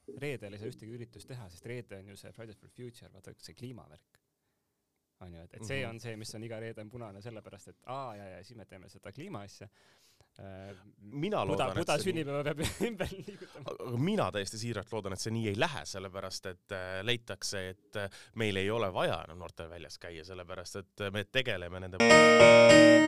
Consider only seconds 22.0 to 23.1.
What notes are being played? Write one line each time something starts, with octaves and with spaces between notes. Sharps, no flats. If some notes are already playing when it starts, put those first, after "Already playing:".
Already playing: A#2 A#4
D#4
A#2
D#4